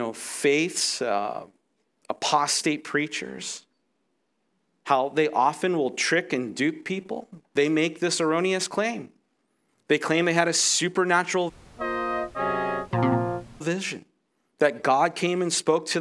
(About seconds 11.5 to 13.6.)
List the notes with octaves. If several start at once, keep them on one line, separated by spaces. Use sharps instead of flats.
A#3 F4 C5 D#5
C3 F#3 C#4 G#4 D#5
A#2 F3 A#3 F4
C3
A#2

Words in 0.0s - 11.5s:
know, faiths, uh, apostate preachers, how they often will trick and dupe people. They make this erroneous claim. They claim they had a supernatural